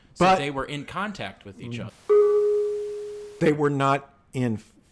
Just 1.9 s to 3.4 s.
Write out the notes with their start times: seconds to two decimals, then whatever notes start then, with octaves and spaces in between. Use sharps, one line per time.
2.09 G#4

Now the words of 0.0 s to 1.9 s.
So but they were in contact with each other.